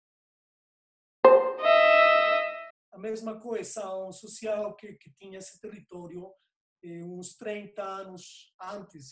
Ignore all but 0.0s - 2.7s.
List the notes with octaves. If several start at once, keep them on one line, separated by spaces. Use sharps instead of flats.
C5
D#5 E5